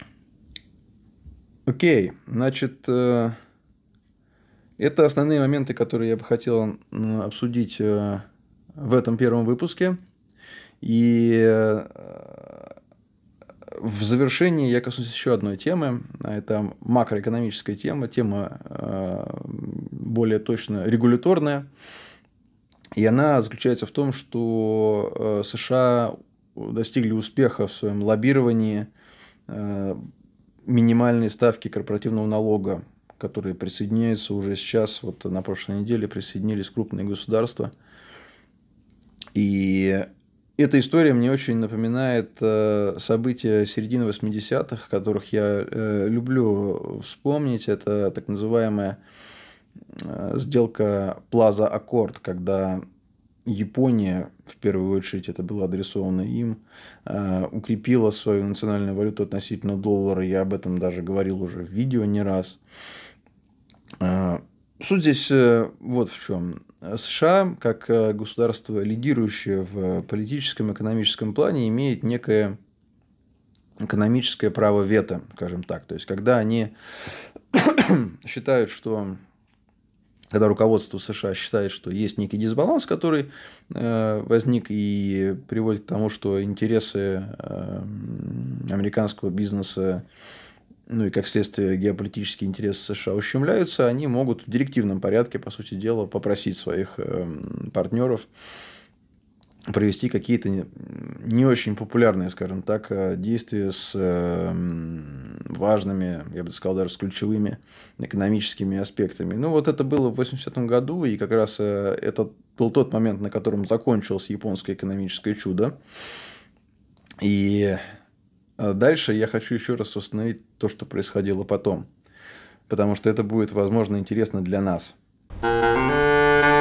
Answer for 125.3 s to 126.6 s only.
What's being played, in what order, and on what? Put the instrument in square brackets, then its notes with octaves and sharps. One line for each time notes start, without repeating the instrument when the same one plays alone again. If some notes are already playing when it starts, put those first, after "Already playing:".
[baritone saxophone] A#2
A#2
C3
D3
D3